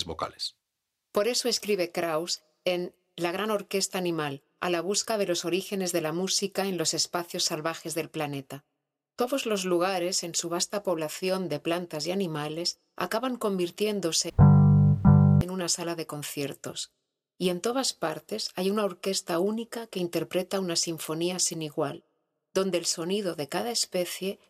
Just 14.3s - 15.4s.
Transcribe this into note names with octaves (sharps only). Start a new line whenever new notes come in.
G2 D3 G3
G2 D3 G3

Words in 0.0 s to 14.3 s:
vocales. Por eso escribe Krauss en La gran orquesta animal, a la busca de los orígenes de la música en los espacios salvajes del planeta. Todos los lugares, en su vasta población de plantas y animales, acaban convirtiéndose